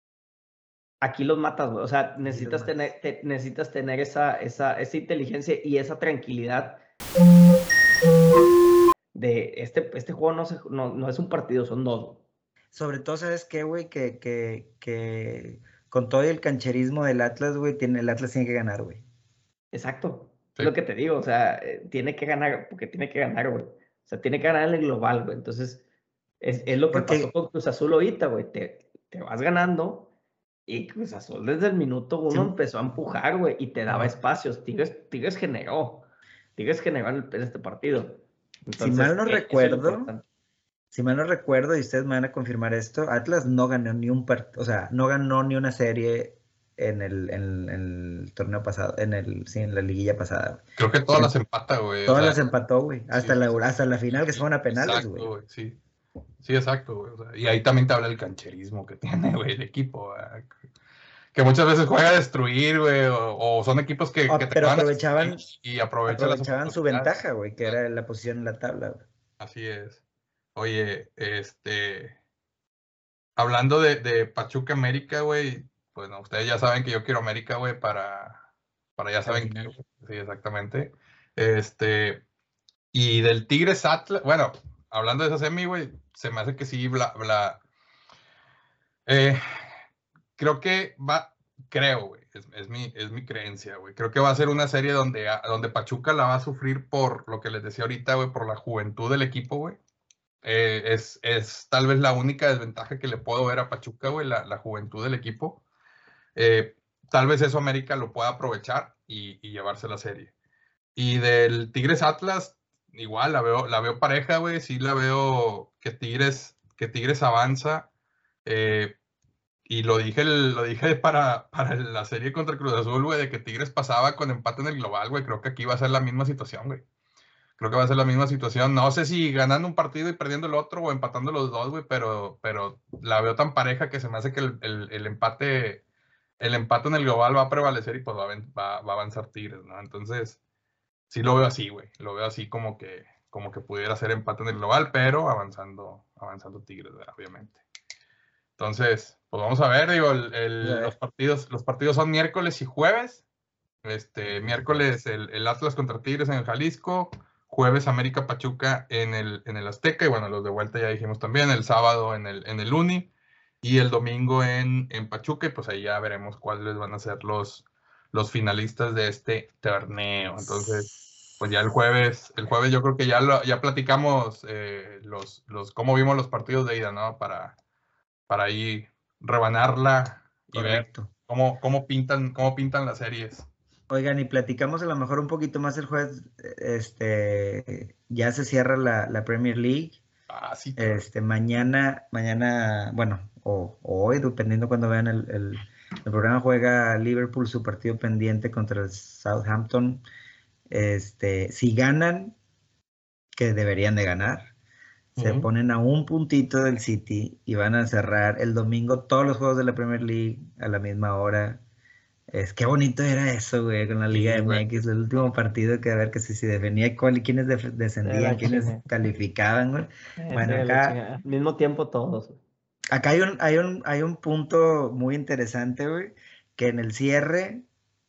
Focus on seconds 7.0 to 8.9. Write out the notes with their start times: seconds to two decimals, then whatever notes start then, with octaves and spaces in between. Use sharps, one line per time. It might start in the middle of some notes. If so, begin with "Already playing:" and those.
7.16 F3
7.70 A#6
8.03 E3
8.33 F4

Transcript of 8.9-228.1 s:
de este, este juego no, se, no, no es un partido, son dos. güey. Sobre todo, ¿sabes qué, güey? Que, que, que con todo el cancherismo del Atlas, güey, tiene, el Atlas tiene que ganar, güey. Exacto. Sí. Es lo que te digo, o sea, eh, tiene que ganar, porque tiene que ganar, güey. O sea, tiene que ganar en el global, güey. Entonces, es, es lo que Porque- pasó con Cruz Azul ahorita, güey. Te, te vas ganando y Cruz Azul desde el minuto uno Sí. empezó a empujar, güey, y te daba espacios. Tigres, Tigres generó. Tigres generó en, este partido. Entonces, mal no lo recuerdo. Si mal no recuerdo, y ustedes me van a confirmar esto, Atlas no ganó ni un partido, o sea, no ganó ni una serie en el, en, en el torneo pasado, en el, sí, en la liguilla pasada. Creo que todas Sí. las empata, güey. o Todas sea, las empató, güey. Hasta, sí, la, hasta la final que se fueron a penales, Exacto, güey. Sí. Sí, exacto, güey. o sea, y ahí también te habla el cancherismo que tiene, güey, el equipo. ¿verdad? Que- muchas veces juega a destruir, güey, o, o son equipos que, Ah, que te pero aprovechaban- y aprovechan, Aprovechaban su ventaja, güey, que era la posición en la tabla, güey. Así es. Oye, este. Hablando de, de Pachuca América, güey. Pues no, ustedes ya saben que yo quiero América, güey, para. Para ya saben que. Sí, exactamente. Este. Y del Tigres Atlas. Bueno, hablando de esa semi, güey, se me hace que sí, bla, bla. Eh, creo que va. Creo, güey. Es, es mi, es mi creencia, güey. Creo que va a ser una serie donde, donde Pachuca la va a sufrir por lo que les decía ahorita, güey, por la juventud del equipo, güey. Eh, es, es tal vez la única desventaja que le puedo ver a Pachuca, güey, la, la juventud del equipo. Eh, tal vez eso América lo pueda aprovechar y, llevarse la serie. Y del Tigres Atlas, igual la veo, la veo pareja, güey. Sí la veo que Tigres, que Tigres avanza. Eh, y lo dije, lo dije para, para la serie contra Cruz Azul, güey, de que Tigres pasaba con empate en el global, güey. Creo que aquí va a ser la misma situación, güey. Creo que va a ser la misma situación. No sé si ganando un partido y perdiendo el otro o empatando los dos, güey, pero, pero la veo tan pareja que se me hace que el- el empate, el empate en el global va a prevalecer y pues va a, va- va a avanzar Tigres, ¿no? Entonces, sí lo veo así, güey. Lo veo así como que, como que pudiera ser empate en el global, pero avanzando, avanzando Tigres, ¿verdad? obviamente. Entonces, pues vamos a ver, digo, el- el- los partidos, los partidos son miércoles y jueves. Este, miércoles el, el Atlas contra Tigres en el Jalisco, jueves América Pachuca en el, en el Azteca, y bueno, los de vuelta ya dijimos también, el sábado en el, en el Uni, y el domingo en, en Pachuca, y pues ahí ya veremos cuáles van a ser los, los finalistas de este torneo. Entonces, pues ya el jueves, el jueves yo creo que ya lo, ya platicamos eh, los, los, cómo vimos los partidos de ida, ¿no? Para, para ahí rebanarla y ver cómo, cómo pintan, cómo pintan las series. Oigan, y platicamos a lo mejor un poquito más el jueves, este, ya se cierra la, la Premier League. Ah, sí. Este, mañana, mañana, bueno, o, o hoy, dependiendo cuando vean el, el- el programa, juega Liverpool su partido pendiente contra el Southampton. Este, si ganan, que deberían de ganar, se ponen a un puntito del City y van a cerrar el domingo todos los juegos de la Premier League a la misma hora. Es qué bonito era eso, güey, con la Liga Sí. MX, el último partido que a ver que si, si definía cuál, quiénes descendían, quiénes calificaban, güey. Bueno, acá-. Al mismo tiempo todos. güey. Acá hay un, hay un, hay un punto muy interesante, güey, que en el cierre